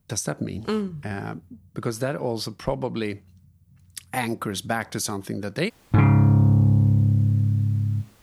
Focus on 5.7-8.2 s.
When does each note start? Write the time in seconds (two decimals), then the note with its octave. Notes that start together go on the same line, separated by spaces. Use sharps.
5.94 G#2 C#3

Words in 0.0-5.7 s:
does that mean? Mm. Uh, because that also probably anchors back to something that they